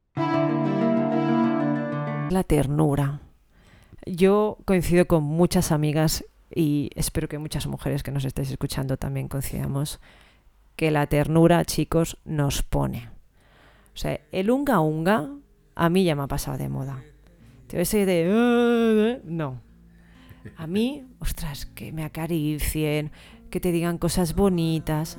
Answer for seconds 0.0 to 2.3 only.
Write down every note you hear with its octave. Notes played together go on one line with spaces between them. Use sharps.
D3 E4
D3
A#3
G3 E4
A#3
D3
A#3 E4
A#3
D3
D4
D4
D3
A3